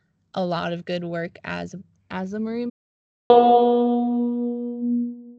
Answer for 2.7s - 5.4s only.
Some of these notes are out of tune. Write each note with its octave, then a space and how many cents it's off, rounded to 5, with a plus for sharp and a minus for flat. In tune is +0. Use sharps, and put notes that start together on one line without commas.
B3 -45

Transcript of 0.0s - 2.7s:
a lot of good work as as a marine